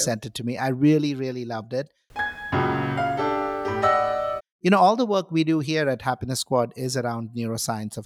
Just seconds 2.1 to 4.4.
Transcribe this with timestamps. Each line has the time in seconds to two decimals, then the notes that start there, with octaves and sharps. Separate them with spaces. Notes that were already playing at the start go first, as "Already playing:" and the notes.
2.16 G#5 G#6
2.52 C#2 A#2 C#3 F#3
2.97 F5
3.17 D4 G4 A4
3.65 A2 G4
3.82 D5 D#5 F#5 E6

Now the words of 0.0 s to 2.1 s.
sent it to me. I really, really loved it.